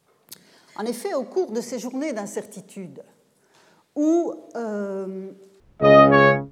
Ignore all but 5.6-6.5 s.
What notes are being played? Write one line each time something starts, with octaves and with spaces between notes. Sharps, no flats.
C#2 C#3 D#5
C#5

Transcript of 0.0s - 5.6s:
En effet, au cours de ces journées d'incertitude, où euh,